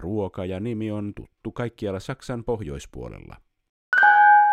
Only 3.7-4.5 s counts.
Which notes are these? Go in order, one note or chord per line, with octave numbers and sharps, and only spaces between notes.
F#6
G6
G#5